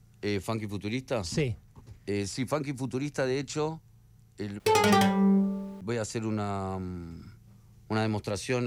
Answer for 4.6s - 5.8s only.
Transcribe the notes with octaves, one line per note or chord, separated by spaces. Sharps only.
A4
G#4
G#3
G4
G3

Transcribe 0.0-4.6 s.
Eh, Funky Futurista. Sí. Eh, sí, Funky Futurista, de hecho, el-